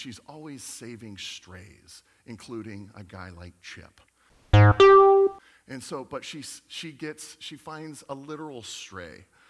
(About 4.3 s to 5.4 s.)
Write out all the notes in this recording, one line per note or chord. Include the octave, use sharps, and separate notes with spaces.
G#2
G4